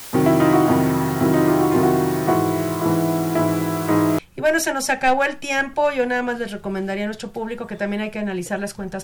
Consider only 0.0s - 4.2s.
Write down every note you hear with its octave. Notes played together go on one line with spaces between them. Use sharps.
F2 C3 D#3 F#3
E4
D#4 F4
E4 F#4
F2 C3 D#3 F#3 E4
F2 C3 D#3 F#3 E4
D#4 F4
F4 G4
F#4
F2 C3 D#3 F#3 F4
E4 F#4
G#2 E3 E4 F#4
G#2 E3 E4
G#2 E3 E4
G#2 E3 D#4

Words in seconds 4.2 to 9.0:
Y bueno, se nos acabó el tiempo. Yo nada más les recomendaría a nuestro público que también hay que analizar las cuentas